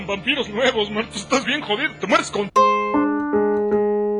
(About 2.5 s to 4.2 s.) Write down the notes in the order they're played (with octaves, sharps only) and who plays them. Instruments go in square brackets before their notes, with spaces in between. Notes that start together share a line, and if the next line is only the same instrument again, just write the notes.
[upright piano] G#3 [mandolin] C5
[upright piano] D4
G#3
G#3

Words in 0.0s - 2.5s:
vampiros nuevos, man. Tú estás bien jodido, te mueres con